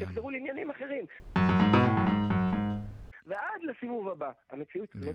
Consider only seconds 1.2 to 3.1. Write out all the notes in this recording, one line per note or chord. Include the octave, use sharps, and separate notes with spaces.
F#2
F#2
G#2
B2
A2
F#2
G#2
F#2
G#2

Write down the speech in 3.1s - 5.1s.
ועד לסיבוב הבא, המציאות לא.